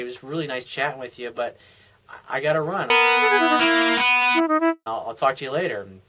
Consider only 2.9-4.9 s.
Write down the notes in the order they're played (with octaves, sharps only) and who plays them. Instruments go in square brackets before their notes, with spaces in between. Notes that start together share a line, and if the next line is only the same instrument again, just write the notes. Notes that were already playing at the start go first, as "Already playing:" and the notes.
Already playing: [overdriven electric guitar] B3 [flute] A#4
[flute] A4
G#4
E4
D#4
[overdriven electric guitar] A#3 [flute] E4
[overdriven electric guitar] B3
[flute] E4
D#4
E4